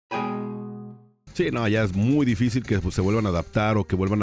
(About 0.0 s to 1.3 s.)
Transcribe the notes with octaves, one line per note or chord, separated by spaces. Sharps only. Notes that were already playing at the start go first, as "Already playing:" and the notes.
B2 G#3 G#4 G5 G#5 B5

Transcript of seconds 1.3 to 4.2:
Sí, no, ya es muy difícil que pues, se vuelvan a adaptar o que vuelvan